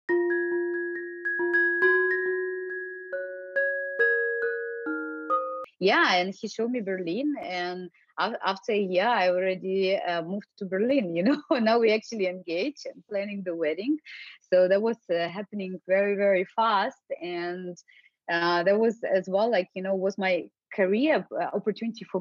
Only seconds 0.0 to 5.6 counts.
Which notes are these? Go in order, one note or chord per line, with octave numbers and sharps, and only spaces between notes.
F4 A#6
G#6
F4
G#6
F4 A#6
G#6
F4
G#6
F#4 G#6
A#6
F#4
F#4 G#6
C#5 F#6
C#5 G#6
A#4 G#6
A#4 F#6
D#4 F6
C5 D#6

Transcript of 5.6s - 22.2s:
yeah, and he showed me Berlin, and after a year, I already uh, moved to Berlin. You know, now we actually engage and planning the wedding. So that was uh, happening very, very fast, and uh, that was as well like you know was my career uh, opportunity for